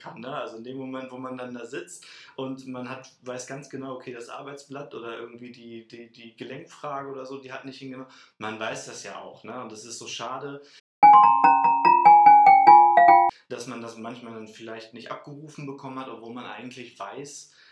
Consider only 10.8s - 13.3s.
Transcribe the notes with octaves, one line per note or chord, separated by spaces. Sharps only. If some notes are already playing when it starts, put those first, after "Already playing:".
C#4 G#5
C6
A#5
C#4 A#5
A#5
F4 A#5
G#5
C#4 G#5
G5
F4 G#5
F5
F4 G5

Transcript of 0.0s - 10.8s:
kann. Ne? Also in dem Moment, wo man dann da sitzt und man hat, weiß ganz genau, okay, das Arbeitsblatt oder irgendwie die, die, die Gelenkfrage oder so, die hat nicht hingenommen. Man weiß das ja auch. Ne? Und es ist so schade,